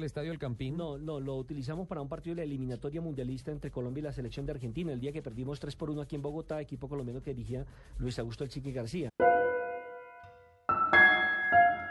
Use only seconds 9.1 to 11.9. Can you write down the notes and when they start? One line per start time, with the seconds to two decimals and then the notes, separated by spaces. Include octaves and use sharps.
9.20 B4 F5
10.69 E6
10.93 F#5 G#6 C7
11.52 F5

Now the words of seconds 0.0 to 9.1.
Estadio El Campín. No, no, lo utilizamos para un partido de la eliminatoria mundialista entre Colombia y la selección de Argentina. El día que perdimos 3 por 1 aquí en Bogotá, equipo colombiano que dirigía Luis Augusto El Chiqui García.